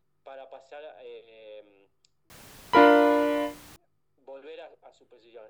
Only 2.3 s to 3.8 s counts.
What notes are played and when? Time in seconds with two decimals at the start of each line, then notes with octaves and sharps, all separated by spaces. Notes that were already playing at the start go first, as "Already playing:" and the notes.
2.73 D4 F4 A#4 B5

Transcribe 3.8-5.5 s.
volver a, su posición.